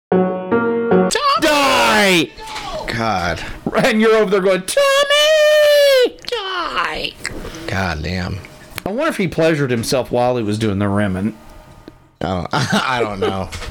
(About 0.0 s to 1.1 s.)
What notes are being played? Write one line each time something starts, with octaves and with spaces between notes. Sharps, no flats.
F#3
A#3
F#3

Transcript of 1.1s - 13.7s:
die!" God, and you're over there going, "Tommy, die!" God damn. I wonder if he pleasured himself while he was doing the rimming. I oh, don't, I don't know.